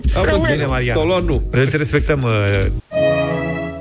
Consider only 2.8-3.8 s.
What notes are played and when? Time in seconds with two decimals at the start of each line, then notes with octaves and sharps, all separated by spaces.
2.93 E2 C#3 E3 D#5
3.30 E5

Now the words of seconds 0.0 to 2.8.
Am Rămâne. bine, Mariana. S-au luat nu. Îți respectăm uh,